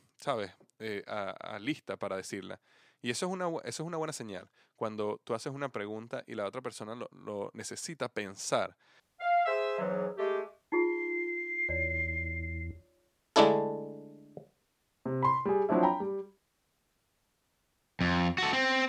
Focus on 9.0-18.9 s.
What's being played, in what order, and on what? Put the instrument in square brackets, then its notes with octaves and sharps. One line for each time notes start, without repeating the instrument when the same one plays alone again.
[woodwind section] F5
G#4 C5 E5
E2 G#2 E3 F#3
G#3 A3 G4
[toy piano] D#4 F4 G#4 [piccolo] C7
[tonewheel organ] E2 [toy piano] C#5 D5
[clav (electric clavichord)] D3 G#3 A3 D4 E4 A4
[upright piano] C3
B5 C6
G3 G#4
F3 F#3 C4 D4 E4
G5 A#5 B5
G3
[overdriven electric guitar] F2
F#4 A4
C4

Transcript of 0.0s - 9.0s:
¿sabes?, eh, a, lista para decirla. Y eso es, una, eso es una buena señal. Cuando tú haces una pregunta y la otra persona lo, necesita pensar,